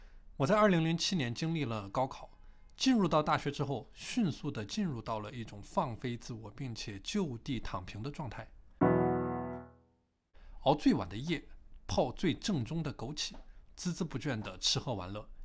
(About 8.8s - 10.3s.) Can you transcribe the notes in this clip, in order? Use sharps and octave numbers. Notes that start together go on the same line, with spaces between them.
E2 B2 F#3 B3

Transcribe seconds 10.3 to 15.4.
熬最晚的夜，泡最正宗的枸杞，孜孜不倦的吃喝玩乐，